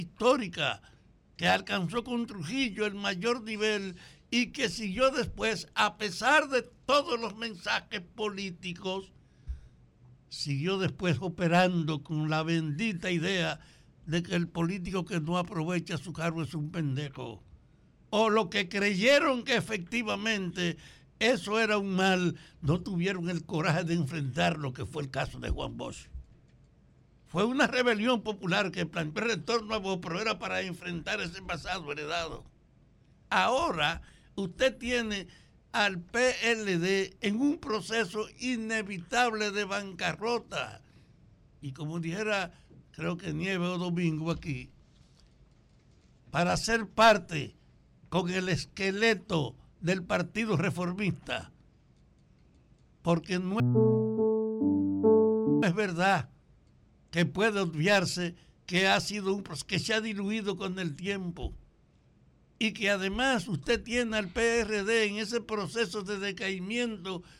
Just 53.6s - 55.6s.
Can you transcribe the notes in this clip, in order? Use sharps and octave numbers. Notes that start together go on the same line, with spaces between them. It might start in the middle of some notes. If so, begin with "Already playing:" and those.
Already playing: B2
A3
A3
G2
A3
D3